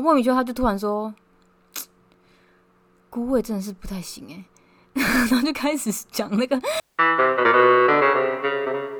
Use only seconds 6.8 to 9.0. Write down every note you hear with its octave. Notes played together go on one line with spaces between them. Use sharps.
E3
C3
B2
A#2
B2
D3
C#3
C3
C#3
C3
C#3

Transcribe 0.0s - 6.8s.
莫名其妙他就突然说，菇味真的是不太行哎，然后就开始讲那个